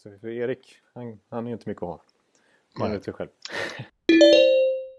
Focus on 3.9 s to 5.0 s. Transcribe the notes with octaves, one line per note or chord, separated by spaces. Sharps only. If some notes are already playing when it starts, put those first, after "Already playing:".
E4
D5
C5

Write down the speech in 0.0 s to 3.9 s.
För Erik, han, han är ju inte mycket att ha. Man vet ju själv.